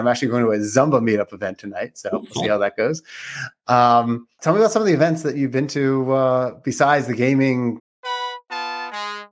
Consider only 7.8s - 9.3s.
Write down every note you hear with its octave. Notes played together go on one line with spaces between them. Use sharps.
B4 F#5 B5
B3 F4 A5
G#3